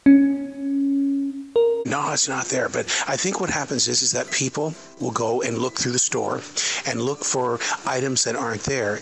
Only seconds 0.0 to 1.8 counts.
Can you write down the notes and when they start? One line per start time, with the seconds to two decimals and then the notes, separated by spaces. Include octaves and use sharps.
0.06 C#4
1.56 A#4